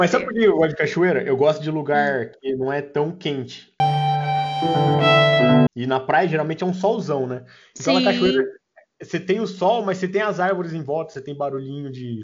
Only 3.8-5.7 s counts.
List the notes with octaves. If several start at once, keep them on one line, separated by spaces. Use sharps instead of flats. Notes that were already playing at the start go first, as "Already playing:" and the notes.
Already playing: D3 G5
G5
E3
D3
D3
D3 E5
B2
D3